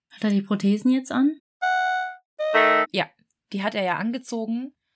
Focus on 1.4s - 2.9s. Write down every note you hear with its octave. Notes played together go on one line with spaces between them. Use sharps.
F#5
D#5
D#3 A3